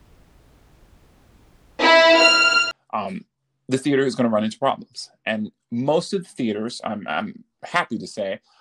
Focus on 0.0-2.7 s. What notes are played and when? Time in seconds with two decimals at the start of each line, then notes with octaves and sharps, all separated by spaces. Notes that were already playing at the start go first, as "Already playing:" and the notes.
1.82 E4
2.20 F6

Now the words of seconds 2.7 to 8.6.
Um, the theater is going to run into problems. And most of the theaters, I'm, I'm happy to say,